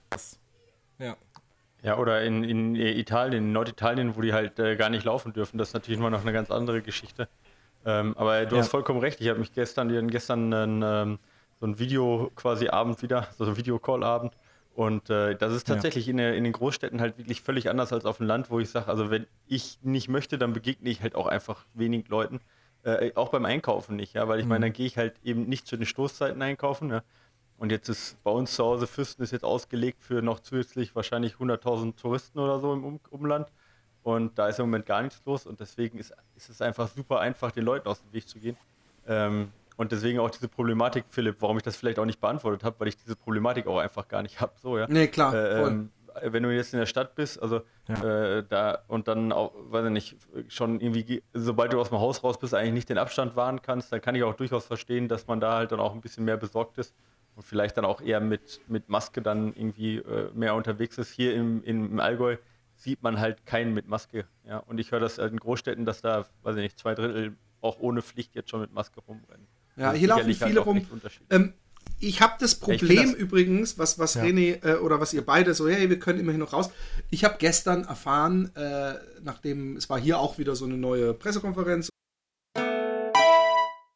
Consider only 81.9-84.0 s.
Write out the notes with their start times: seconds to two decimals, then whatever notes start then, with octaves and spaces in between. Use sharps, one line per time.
82.55 A3 B3
83.15 E5 G5 B5